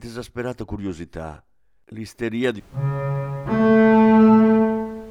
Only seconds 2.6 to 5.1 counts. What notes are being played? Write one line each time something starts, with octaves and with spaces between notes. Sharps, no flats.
C#3
A3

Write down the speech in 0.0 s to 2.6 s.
esasperata curiosità, l'isteria di